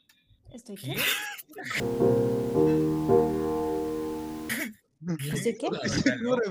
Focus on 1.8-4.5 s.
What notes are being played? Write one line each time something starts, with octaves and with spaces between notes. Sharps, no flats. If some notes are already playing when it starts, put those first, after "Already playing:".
Already playing: C2 A#2 G3 C4
C2 A#2 G3 C4
D#2 D#3 G3
D#2 D#3 G3